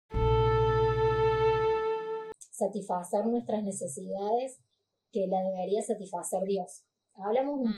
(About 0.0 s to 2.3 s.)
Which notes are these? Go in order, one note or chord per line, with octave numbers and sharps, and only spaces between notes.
A#1 C3 A4